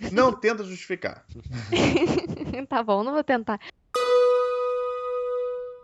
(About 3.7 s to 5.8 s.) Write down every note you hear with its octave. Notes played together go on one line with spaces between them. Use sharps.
B4 D#6